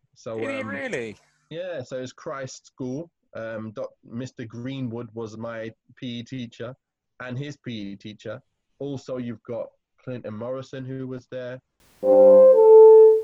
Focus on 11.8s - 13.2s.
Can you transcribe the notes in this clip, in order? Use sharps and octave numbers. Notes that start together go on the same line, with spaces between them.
G2 G3 D4 C5
A4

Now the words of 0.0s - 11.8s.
So Did um, really? Yeah. So it's Christ School. Um, Mr. Greenwood was my PE teacher, and his PE teacher. Also, you've got Clinton Morrison who was there.